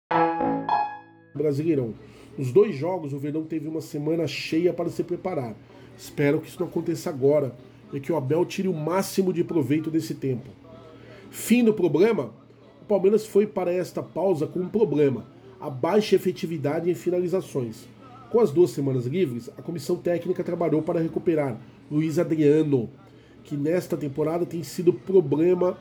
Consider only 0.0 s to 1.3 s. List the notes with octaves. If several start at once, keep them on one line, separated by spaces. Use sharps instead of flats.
E3 G#5
A1
G#5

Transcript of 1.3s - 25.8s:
Brasileirão. Nos dois jogos, o Verdão teve uma semana cheia para se preparar. Espero que isso não aconteça agora e que o Abel tire o máximo de proveito desse tempo. Fim do problema? O Palmeiras foi para esta pausa com um problema a baixa efetividade em finalizações. Com as duas semanas livres, a comissão técnica trabalhou para recuperar Luiz Adriano, que nesta temporada tem sido problema,